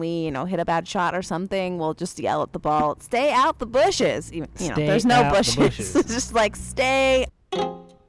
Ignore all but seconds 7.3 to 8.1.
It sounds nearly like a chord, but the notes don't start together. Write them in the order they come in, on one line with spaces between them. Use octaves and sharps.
F#4 F3 G#4 C4